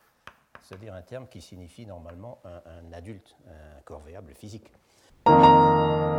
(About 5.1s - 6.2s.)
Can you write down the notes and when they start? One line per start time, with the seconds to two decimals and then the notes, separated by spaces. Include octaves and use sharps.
5.26 F2 D#3 A#3 A#5
5.43 A#5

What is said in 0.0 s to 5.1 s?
c'est-à-dire un terme qui signifie normalement un, adulte, un corvéable physique,